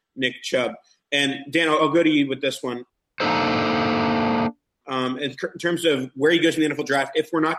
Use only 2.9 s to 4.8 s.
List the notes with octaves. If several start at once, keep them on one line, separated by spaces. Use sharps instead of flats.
A#3 D4 D#4 A4 C5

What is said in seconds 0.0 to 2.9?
Nick Chubb. And Dan, I'll, I'll go to you with this one.